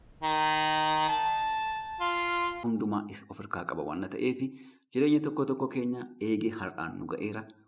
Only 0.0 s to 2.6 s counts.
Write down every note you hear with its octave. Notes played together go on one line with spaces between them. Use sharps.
D#3
A5
F4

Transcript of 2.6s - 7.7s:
hundumaa of harkaa qaba waan ta'eef jireenya tokko tokko keenya eegee har'aan nu ga'eera